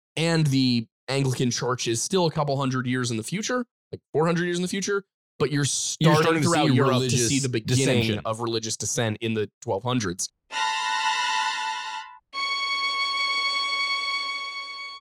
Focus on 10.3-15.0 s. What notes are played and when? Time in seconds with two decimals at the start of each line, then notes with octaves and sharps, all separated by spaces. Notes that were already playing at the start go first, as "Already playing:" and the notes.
10.52 A5 B5 C6 F6 F#6 A#6
12.34 C#6 C#7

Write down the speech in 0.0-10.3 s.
and the Anglican Church is still a couple hundred years in the future, like 400 years in the future. But you're starting, starting to throughout see Europe to see the beginning dissension. of religious dissent in the 1200s.